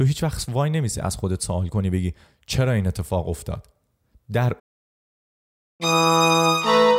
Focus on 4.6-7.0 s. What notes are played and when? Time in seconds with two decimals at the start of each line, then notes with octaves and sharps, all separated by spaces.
5.82 E3 D#6
6.65 A3 B4 A#5